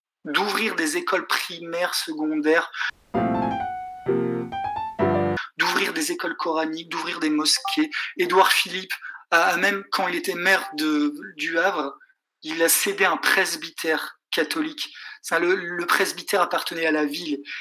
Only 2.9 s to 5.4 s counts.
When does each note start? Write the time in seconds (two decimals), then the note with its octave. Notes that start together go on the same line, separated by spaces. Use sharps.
3.14 C2 A#2 F3 A3 C4 F5
3.34 A5
3.42 G#5
3.51 G5
3.60 F#5
4.06 C3 F3 A#3
4.52 G5
4.64 G#5
4.76 A5
4.99 G2 D3 F3 E5
5.14 D5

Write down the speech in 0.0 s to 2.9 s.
d'ouvrir des écoles primaires, secondaires,